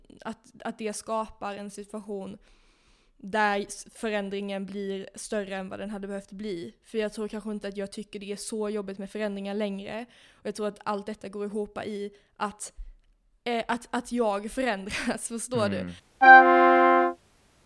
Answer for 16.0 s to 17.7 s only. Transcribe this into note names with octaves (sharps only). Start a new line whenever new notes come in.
C4 F4 G5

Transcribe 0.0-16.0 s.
att, att det skapar en situation där förändringen blir större än vad den hade behövt bli. För jag tror kanske inte att jag tycker det är så jobbigt med förändringar längre. Och jag tror att allt detta går ihop i att, eh, att, att jag förändras, förstår Mm, du?